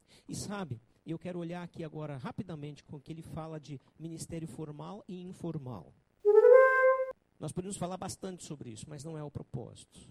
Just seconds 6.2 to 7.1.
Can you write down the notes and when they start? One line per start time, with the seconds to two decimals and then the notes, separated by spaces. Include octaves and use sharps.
6.25 G#4
6.34 A4
6.42 B4
6.51 C5